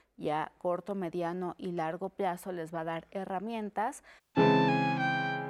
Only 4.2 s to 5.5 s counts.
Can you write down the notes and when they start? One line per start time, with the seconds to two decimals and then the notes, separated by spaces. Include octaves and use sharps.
4.37 C#3 E3 G#3 C4 A5
4.68 G#5
4.99 G5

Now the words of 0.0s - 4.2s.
y a corto, mediano y largo plazo les va a dar herramientas